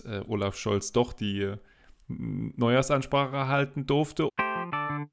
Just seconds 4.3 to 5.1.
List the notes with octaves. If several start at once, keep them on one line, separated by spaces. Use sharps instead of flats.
A3 G4 C5
F3
D3 A4 D5
D3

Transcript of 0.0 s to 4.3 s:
äh, Olaf Scholz doch die Neujahrsansprache halten durfte